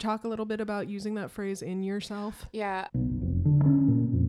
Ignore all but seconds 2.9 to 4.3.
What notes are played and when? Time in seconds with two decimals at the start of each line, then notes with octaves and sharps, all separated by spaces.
2.94 B1
3.10 F#1
3.22 F1
3.45 D3
3.66 C#4
3.88 A#2
4.13 F2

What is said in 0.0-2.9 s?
talk a little bit about using that phrase in yourself? Yeah,